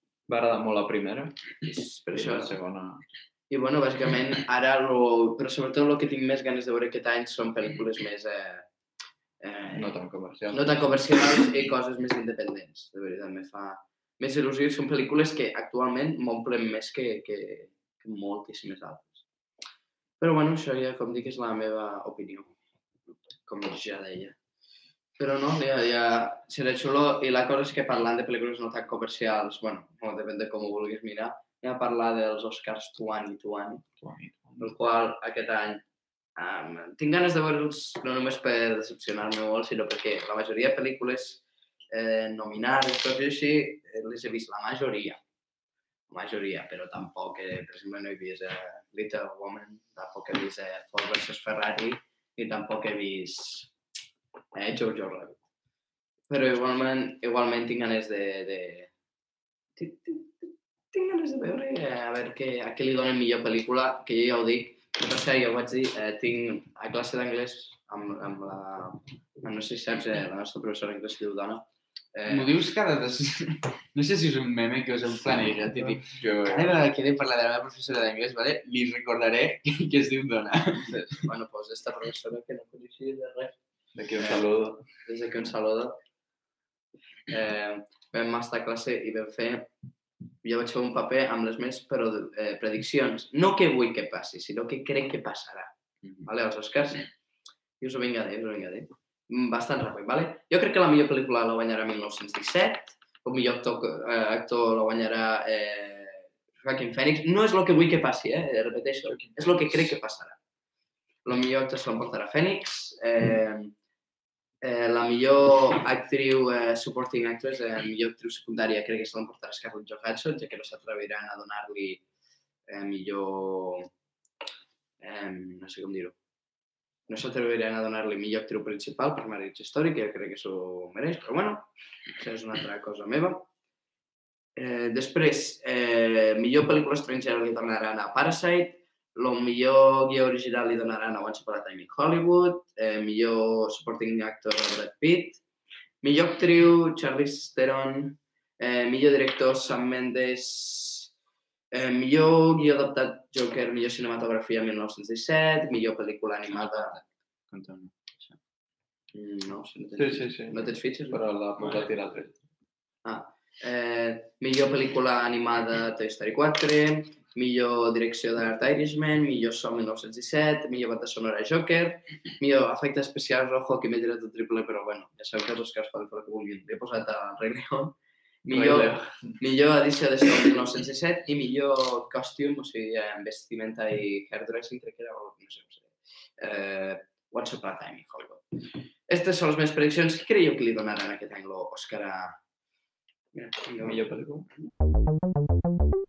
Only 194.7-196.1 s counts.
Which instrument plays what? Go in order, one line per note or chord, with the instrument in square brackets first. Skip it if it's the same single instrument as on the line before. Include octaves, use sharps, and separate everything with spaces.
[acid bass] D#2
A1
D#3
F#3
D3
F2
F3
D2
G4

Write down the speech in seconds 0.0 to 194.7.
M'agrada molt la primera. És per això. la segona... I bueno, bàsicament, ara, lo, però sobretot el que tinc més ganes de veure aquest any són pel·lícules més... Eh, eh, No tan comercial. no tan comercials i coses més independents. De veritat, me fa més il·lusió. i Són pel·lícules que actualment m'omplen més que, que, que moltíssimes altres. Però bueno, això ja, com dic, és la meva opinió, com ja deia. Però no, ja, ja serà xulo. I la cosa és que parlant de pel·lícules no tan comercials, bueno, no depèn de com ho vulguis mirar, anem a parlar dels Oscars Tuani Tuani, el qual aquest any um, tinc ganes de veure'ls no només per decepcionar-me molt, sinó perquè la majoria de pel·lícules eh, nominades, coses així, eh, les he vist la majoria. La majoria, però tampoc, eh, per exemple, no he vist eh, Little Woman, tampoc he vist eh, Ford vs Ferrari i tampoc he vist eh, Jojo Rabbit. Però igualment, igualment tinc ganes de... de... Tinc, ganes de veure eh, a veure què, a què li donen millor pel·lícula, que jo ja ho dic, que passa, ja ho vaig dir, eh, tinc a classe d'anglès amb, amb la... No sé si saps, eh, la nostra professora d'anglès es diu Dona. Eh, M'ho dius cada dos... No sé si és un meme que us heu planejat i dic, Jo, cada vegada que he de parlar de la meva professora d'anglès, vale? li recordaré que, es diu Dona. bueno, pues esta professora que no coneixia de res, d'aquí un saludo. des d'aquí un saludo. Eh, vam estar a classe i vam fer... Jo vaig fer un paper amb les meves però, eh, prediccions. No que vull que passi, sinó que crec que passarà. Vale, els Oscars. I us ho vinc a Mm, Bastant ràpid, vale? Jo crec que la millor pel·lícula la guanyarà 1917, el millor actor, eh, actor la guanyarà eh, Joaquin Phoenix. No és el que vull que passi, eh? repeteixo, és el que crec que passarà. El millor actor se l'emportarà Phoenix, eh, eh, la millor actriu eh, supporting actress, eh, millor actriu secundària crec que se l'emportarà Scarlett Johansson, ja que no s'atreviran a donar-li eh, millor... Eh, no sé com dir-ho no s'atreviran a donar-li millor actriu principal per Marriage Story, que jo crec que s'ho mereix, però bueno, això és una altra cosa meva. Eh, després, eh, millor pel·lícula estrangera li donaran a Parasite, el millor guió original li donaran a Once Upon a Time in Hollywood, eh, millor supporting actor a Brad Pitt, millor actriu Charlize Theron, eh, millor director Sam Mendes, eh, millor guió adaptat Joker, millor cinematografia 1917, millor pel·lícula animada... Conta'm. Mm, No, si no Sí, tens, sí, sí. no tens fitxes? Però l'ha posat i l'ha tret. Eh, millor pel·lícula animada Toy Story 4, millor direcció d'art Irishman, millor so 1917, millor banda sonora Joker, millor efectes especials Rojo, que m'he tirat un triple, però bueno, ja sabeu que els Oscars poden fer el que vulguin. He posat el Rei León. Millor, millor edició de so 1917 i millor costume, o sigui, eh, vestimenta i hairdressing, crec que era, o no sé com seria. Eh, Once Upon a Time in Hollywood. Aquestes són les meves prediccions. Què creieu que li donaran aquest any l'Òscar a... Mira, jo- Millor pel·lícula.